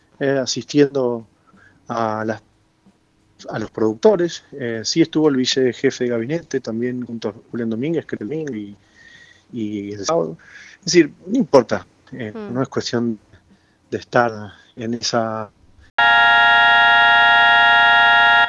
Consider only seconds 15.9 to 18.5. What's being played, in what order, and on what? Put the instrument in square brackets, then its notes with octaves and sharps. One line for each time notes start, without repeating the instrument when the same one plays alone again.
[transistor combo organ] F5 G#5 A#5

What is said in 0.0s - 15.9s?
eh, asistiendo a, las, a los productores. Eh, sí estuvo el vice jefe de gabinete, también junto a Julián Domínguez, que el y, y el sábado. Es decir, no importa, eh, mm. no es cuestión de estar en esa